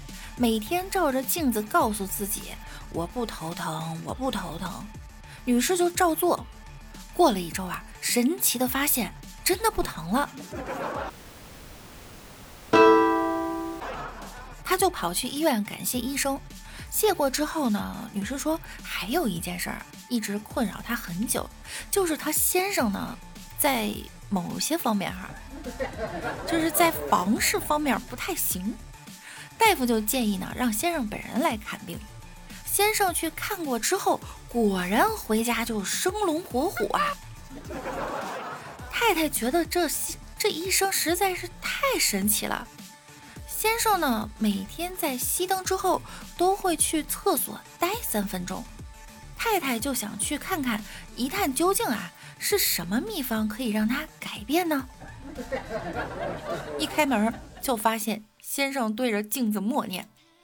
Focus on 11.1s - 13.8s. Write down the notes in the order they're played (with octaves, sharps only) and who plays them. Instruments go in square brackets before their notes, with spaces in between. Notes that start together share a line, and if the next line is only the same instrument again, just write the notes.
[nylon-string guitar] E4 [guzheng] G4 E5 [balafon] A4